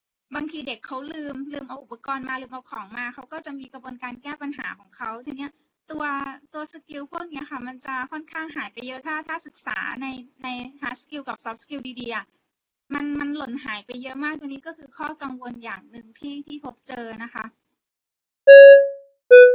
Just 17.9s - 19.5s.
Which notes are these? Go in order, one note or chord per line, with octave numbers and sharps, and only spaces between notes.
C#5
B4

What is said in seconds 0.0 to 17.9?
บางทีเด็กเขาลืมลืมเอาอุปกรณ์มาลืมเอาของมาเขาก็จะมีกระบวนการแก้ปัญหาของเขาทีเนี้ยตัวตัวสกิลพวกเนี้ยค่ะ มันจะค่อนข้างหายไปเยอะถ้าถ้าศึกษาในใน hard skill กับ soft skill ดีๆอะ มันมันหล่นหายไปเยอะมากตัวนี้ก็คือข้อกังวลอย่างหนึ่งที่ที่พบเจอนะคะ